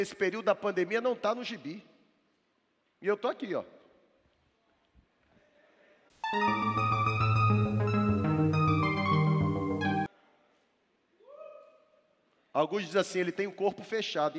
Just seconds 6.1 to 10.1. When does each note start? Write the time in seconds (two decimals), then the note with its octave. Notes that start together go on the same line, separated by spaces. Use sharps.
6.24 A5
6.33 G#3 A#5
6.41 D#6
6.47 A2 D6
6.62 A2 D6
6.77 A2 D#6
6.91 A2 D6
7.06 A2 D#6
7.20 A2 E6
7.35 A2 D#6
7.50 G#3
7.65 A2
7.80 G#3
7.87 E6
7.94 G#3
8.09 G2
8.24 D#3
8.38 D#3
8.53 D#3 D#6
8.67 G2 D6
8.82 G3 C6
8.97 G3 C6
9.06 C#6
9.11 D#3 C6
9.27 G3
9.41 G2
9.56 G2
9.70 D#3
9.81 G#5
9.85 G3 G5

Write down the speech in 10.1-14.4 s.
Alguns dizem assim, ele tem o corpo fechado,